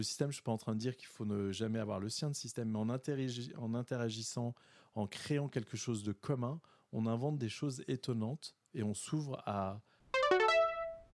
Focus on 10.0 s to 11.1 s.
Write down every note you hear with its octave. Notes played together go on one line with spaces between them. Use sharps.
C5
D5
F#4
A4
E5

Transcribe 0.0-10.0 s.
système, je suis pas en train de dire qu'il faut ne jamais avoir le sien de système, mais en, en interagissant, en créant quelque chose de commun, on invente des choses étonnantes et on s'ouvre à,